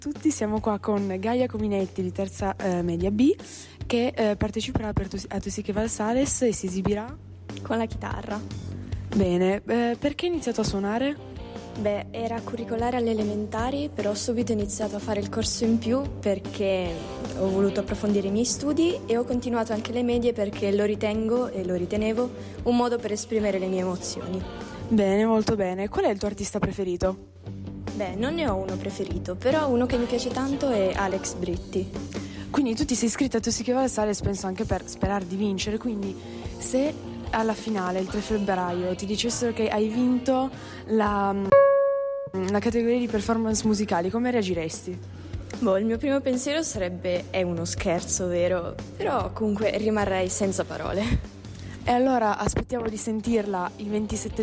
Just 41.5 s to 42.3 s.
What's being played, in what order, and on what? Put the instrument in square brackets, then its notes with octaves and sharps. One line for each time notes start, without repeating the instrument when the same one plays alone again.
[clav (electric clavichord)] C#5